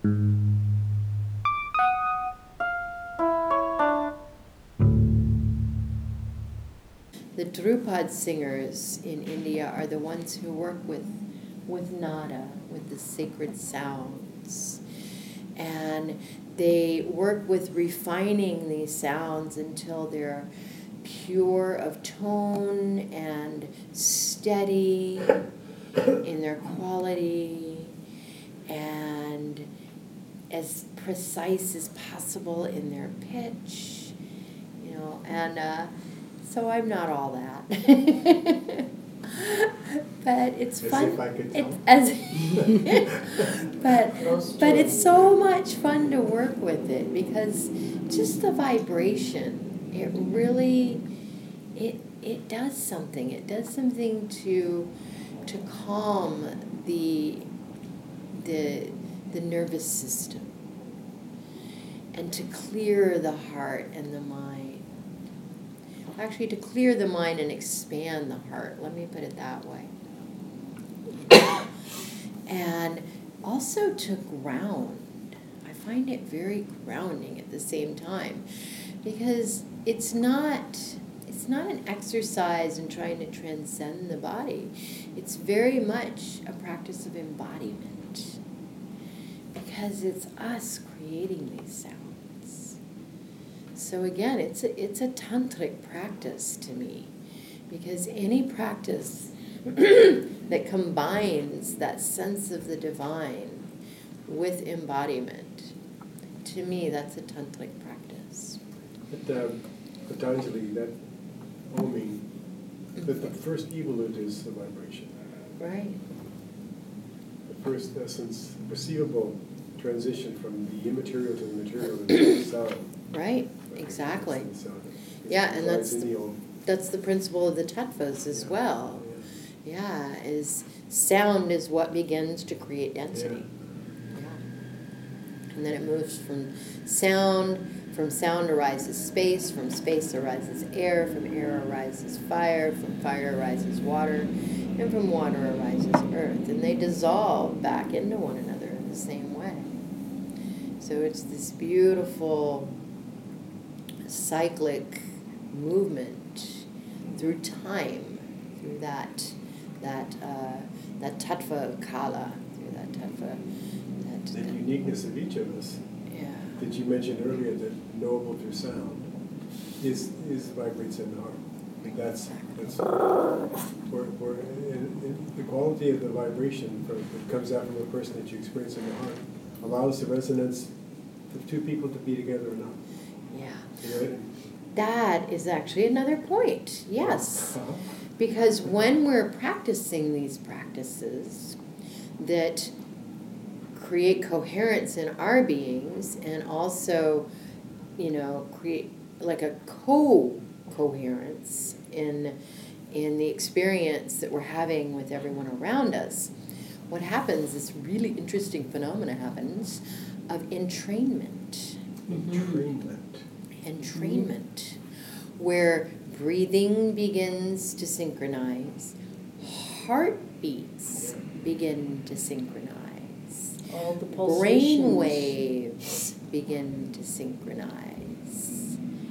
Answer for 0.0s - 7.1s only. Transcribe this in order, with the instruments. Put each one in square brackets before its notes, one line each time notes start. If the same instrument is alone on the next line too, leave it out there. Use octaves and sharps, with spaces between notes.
[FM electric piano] G#2
D6
F#5 D#6
[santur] F5
E4
C#5
D4
[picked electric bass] G#1 D2 A2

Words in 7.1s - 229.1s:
the Drupad singers in India are the ones who work with with nada, with the sacred sounds. And they work with refining these sounds until they're pure of tone and steady in their quality and as precise as possible in their pitch, you know, and uh, so I'm not all that. but it's As fun. if I could It's as but but it's so much fun to work with it because just the vibration, it really it it does something. It does something to to calm the the the nervous system and to clear the heart and the mind. Actually, to clear the mind and expand the heart. Let me put it that way. and also to ground. I find it very grounding at the same time because it's not it's not an exercise in trying to transcend the body. It's very much a practice of embodiment because it's us creating these sounds. So again, it's a, it's a tantric practice to me because any practice that combines that sense of the divine with embodiment, to me, that's a tantric practice. But um, Patanjali, that oming, that the first evolute is the vibration. Right. The first essence, perceivable transition from the immaterial to the material is the sound. Right, exactly. Sound. Yeah, and that's the- the. That's the principle of the tattvas as Yeah. well. Yeah. Yeah, is sound is what begins to create density. Yeah. And then it moves from sound, from sound arises space, from space arises air, from air arises fire, from fire arises water, and from water arises earth. And they dissolve back into one another in the same way. So it's this beautiful cyclic movement through time, through that that uh, that tattva kala, through that tattva. That, The that- uniqueness of each of us yeah. that you mentioned earlier, that knowable through sound, is, is vibrates in the heart. And that's, that's, where, where, the quality of the vibration from, that comes out from the person that you experience in the heart allows the resonance of two people to be together or not. Yeah. That is actually another point. Yes. Because when we're practicing these practices that create coherence in our beings and also, you know, create like a co coherence in in the experience that we're having with everyone around us, what happens, this really interesting phenomena happens of entrainment Entrainment. Entrainment, where breathing begins to synchronize, heartbeats begin to synchronize, All the brain waves begin to synchronize.